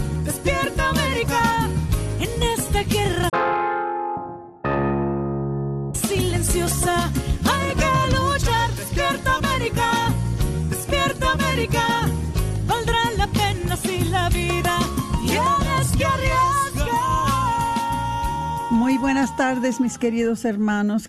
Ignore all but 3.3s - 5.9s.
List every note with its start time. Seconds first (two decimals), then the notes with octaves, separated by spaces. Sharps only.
3.33 C4 F4 G#4 A4 C5
4.64 C#2 D#5 A5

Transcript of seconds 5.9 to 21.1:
silenciosa hay que luchar. ¡Despierta América! ¡Despierta América! Valdrá la pena si la vida tienes que arriesgar. Muy buenas tardes, mis queridos hermanos,